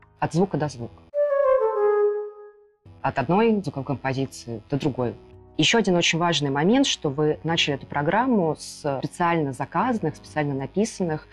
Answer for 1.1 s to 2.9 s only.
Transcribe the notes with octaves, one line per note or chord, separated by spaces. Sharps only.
D5
C#5
C5
A4
G#4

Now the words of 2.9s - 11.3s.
От одной звуковой композиции до другой. Еще один очень важный момент, что вы начали эту программу с специально заказанных, специально написанных